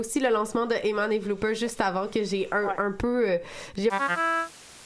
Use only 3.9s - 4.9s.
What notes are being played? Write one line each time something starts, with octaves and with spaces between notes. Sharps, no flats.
G3
C#4
F3
E4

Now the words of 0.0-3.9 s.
aussi le lancement de Eman et Vlooper juste avant que j'ai un, Ouais. un peu euh, j'ai